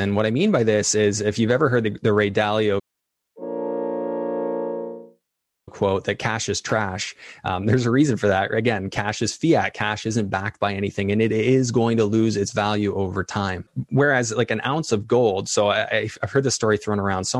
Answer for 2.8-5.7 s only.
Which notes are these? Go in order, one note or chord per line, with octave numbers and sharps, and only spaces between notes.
F3 A#3 D4 A4 A#4 C#5